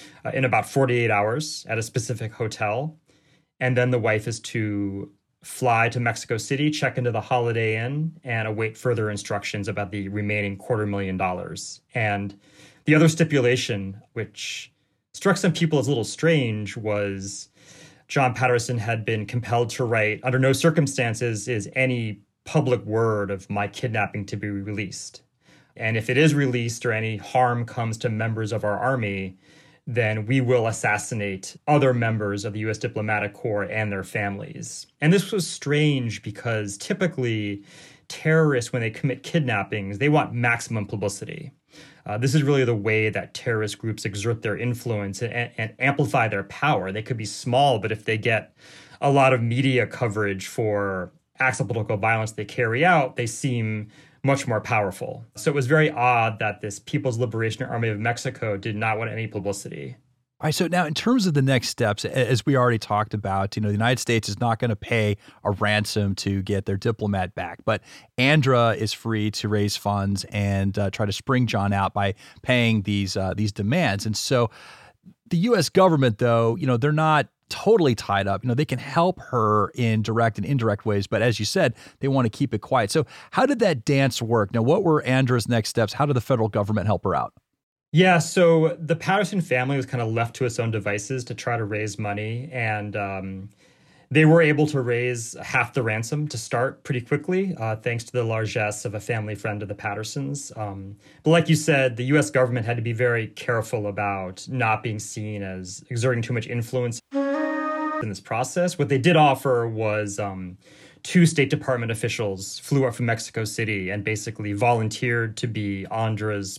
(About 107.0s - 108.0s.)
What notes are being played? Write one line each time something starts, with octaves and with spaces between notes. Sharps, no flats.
C#4
D#4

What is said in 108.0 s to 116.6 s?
in this process. What they did offer was. Um, two State Department officials flew up from Mexico City and basically volunteered to be Andra's